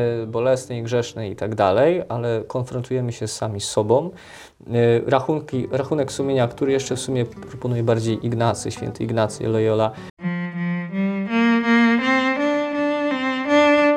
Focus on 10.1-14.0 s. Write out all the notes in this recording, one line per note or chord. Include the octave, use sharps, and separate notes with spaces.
F3
F3
G3
A#3
A#3
C4
D4
D4
C4
D4